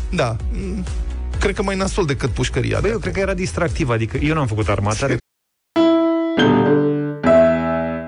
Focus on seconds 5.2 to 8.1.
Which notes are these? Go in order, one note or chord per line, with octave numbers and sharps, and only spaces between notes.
E4
D#1 B2 D3 G6 G7
D3
E2 E5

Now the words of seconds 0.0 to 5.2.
Da cred că mai nasol decât pușcăria. Băi, eu cred că era distractiv, adică eu nu am făcut armata, Serios?